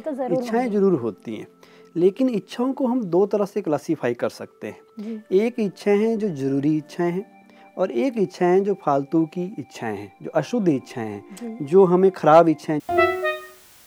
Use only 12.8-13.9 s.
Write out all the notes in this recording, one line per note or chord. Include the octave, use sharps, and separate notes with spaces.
F4
F#4 E5
D#5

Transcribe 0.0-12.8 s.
तो ज़रूर इच्छाएँ। ज़रूर होती हैं लेकिन इच्छाओं को हम दो तरह से क्लासीफाई कर सकते हैं। एक इच्छाएँ हैं जो ज़रूरी इच्छाएँ हैं और एक इच्छाएँ हैं जो फालतू की इच्छाएँ हैं जो अशुद्ध इच्छाएँ हैं जो। हमें खराब इच्छाएँ